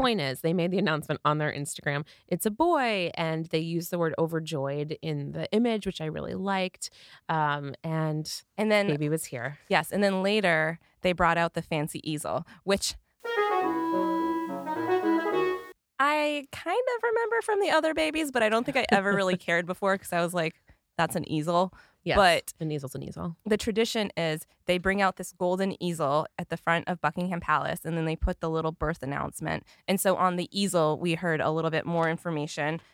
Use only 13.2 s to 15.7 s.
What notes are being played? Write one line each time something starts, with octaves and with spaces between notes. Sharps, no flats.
A#4
G#4
F#4
C#2 E4
B2 F#3
C#2
C#3 F#3
D#4
A#2 E4
F#4
G#3 E4
E4
G#4
D#2 F#4